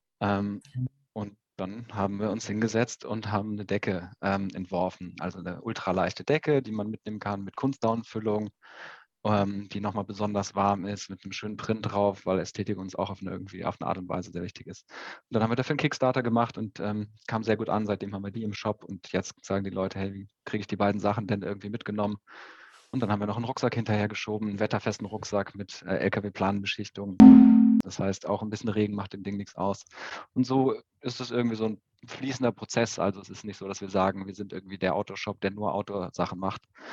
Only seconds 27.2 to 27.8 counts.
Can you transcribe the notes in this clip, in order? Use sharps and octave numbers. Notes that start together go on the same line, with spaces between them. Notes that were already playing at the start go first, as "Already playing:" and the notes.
Already playing: F#3 A3 C4